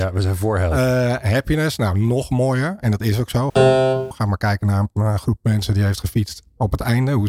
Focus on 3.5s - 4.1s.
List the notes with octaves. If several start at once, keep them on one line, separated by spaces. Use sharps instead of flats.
C3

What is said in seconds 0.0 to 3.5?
Ja, we zijn voor helft. Eh, happiness, nou nog mooier. En dat is ook zo.